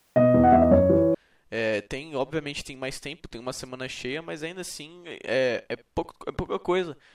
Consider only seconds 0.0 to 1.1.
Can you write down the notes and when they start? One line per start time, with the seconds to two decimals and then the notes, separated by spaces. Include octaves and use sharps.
0.16 B2 D#5
0.34 E2
0.43 F#5
0.52 E2 E5
0.62 D#5
0.71 F#2 C#5
0.89 E3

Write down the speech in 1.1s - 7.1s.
É, tem, obviamente, tem mais tempo, tem uma semana cheia, mas ainda assim é, é, pouco, é pouca coisa.